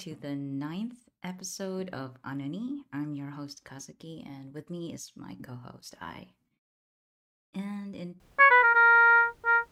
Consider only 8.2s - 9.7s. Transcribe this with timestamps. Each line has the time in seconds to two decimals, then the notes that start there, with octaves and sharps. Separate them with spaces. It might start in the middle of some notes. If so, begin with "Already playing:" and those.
8.39 C#5
8.51 B4
8.63 A#4
8.75 A#4
9.46 A#4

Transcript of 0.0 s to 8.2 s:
to the ninth episode of Anani. I'm your host Kazuki, and with me is my co host I. And in